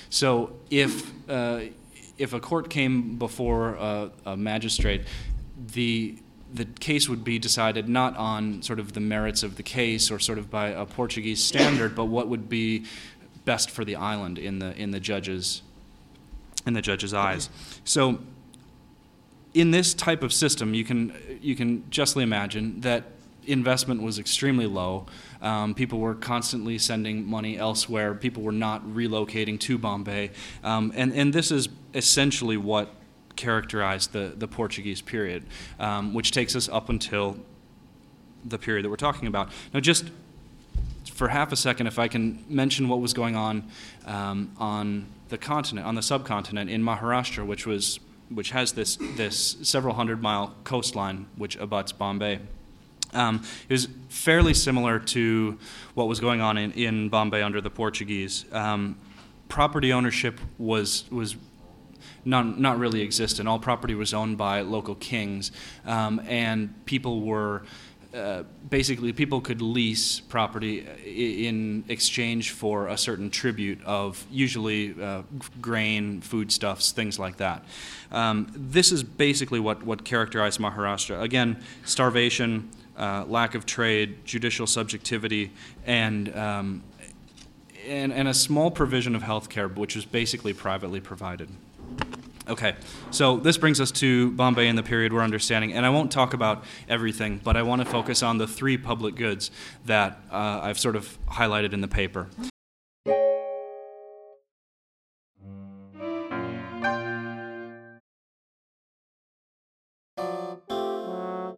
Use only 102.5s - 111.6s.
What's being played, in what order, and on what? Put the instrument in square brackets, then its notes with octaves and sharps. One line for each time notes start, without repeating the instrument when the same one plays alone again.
[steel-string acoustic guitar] G#4 C#5 D#5 G5
[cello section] G2
D#4 E4 D5
[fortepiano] F#2 [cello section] A#2 F4
[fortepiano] D5 G5 C6
[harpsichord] F3 F#3 D5
[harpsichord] A3 C4 F4 [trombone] G4
[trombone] F#3